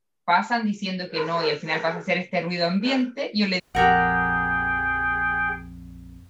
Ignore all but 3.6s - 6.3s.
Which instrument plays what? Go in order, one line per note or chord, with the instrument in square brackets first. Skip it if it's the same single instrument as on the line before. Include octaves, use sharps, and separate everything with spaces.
[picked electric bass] A#1 F2 [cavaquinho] G4 A#4 F#5 [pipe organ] G#4 G5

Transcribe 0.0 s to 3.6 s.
pasan diciendo que no y al final pasa a hacer este ruido ambiente, yo le